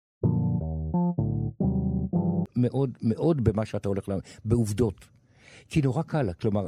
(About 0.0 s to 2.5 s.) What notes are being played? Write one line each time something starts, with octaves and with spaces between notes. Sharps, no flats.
F#2 A#2 D3 F3
D#2
F3
B1 A2 D3
D#2 C3 F#3 G3
G2 C#3 E3 F3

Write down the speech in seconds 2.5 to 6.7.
מאוד מאוד במה שאתה הולך, לה- בעובדות. כי נורא קל, כלומר,